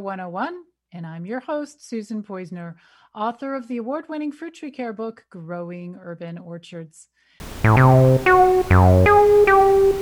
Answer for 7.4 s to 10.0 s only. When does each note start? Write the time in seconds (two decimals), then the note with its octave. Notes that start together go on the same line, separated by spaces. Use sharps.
7.64 A2
7.77 C3
8.26 F#4
8.70 F#2
9.06 G#4
9.47 G4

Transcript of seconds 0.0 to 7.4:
101, and I'm your host, Susan Poizner, author of the award winning fruit tree care book, Growing Urban Orchards.